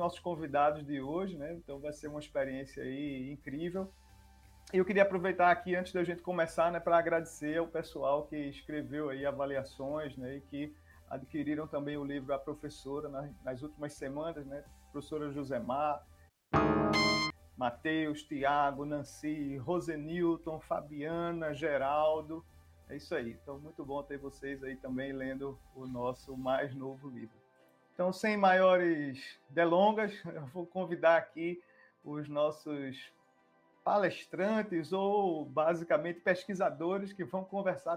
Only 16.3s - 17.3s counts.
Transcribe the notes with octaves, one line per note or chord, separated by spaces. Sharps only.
D2 A2 D#3 G#3 D#6
C6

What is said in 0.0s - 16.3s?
nossos convidados de hoje, né? Então vai ser uma experiência aí incrível. E eu queria aproveitar aqui, antes da gente começar, né, para agradecer ao pessoal que escreveu aí avaliações, né, e que adquiriram também o livro A Professora nas, nas últimas semanas, né? Professora Josemar,